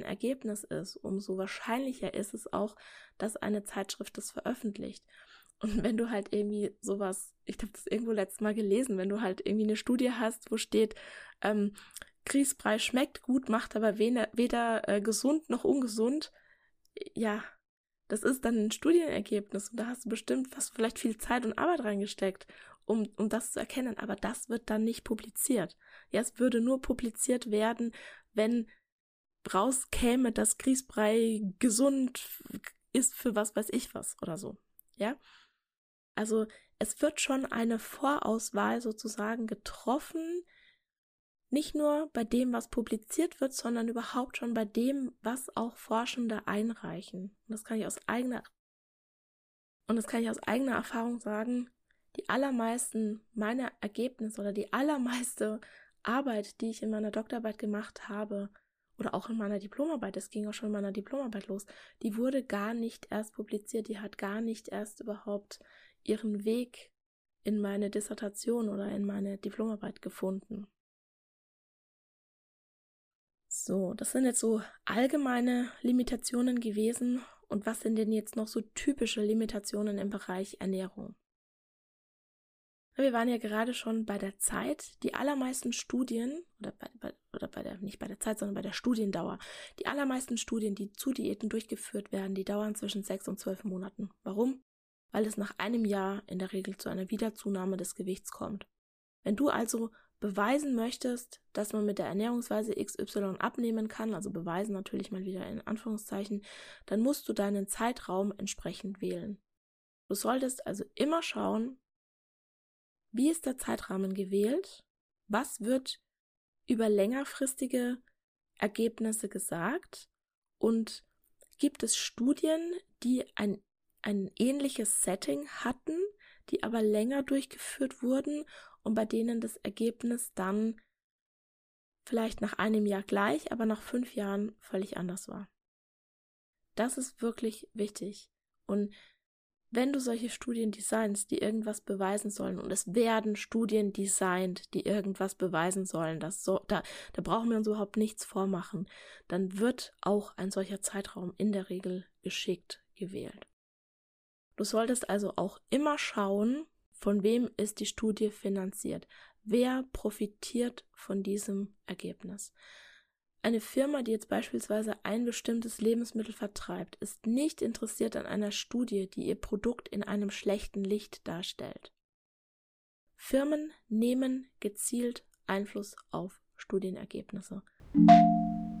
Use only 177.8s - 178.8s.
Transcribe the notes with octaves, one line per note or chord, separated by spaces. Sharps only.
F3 A3 D4
F5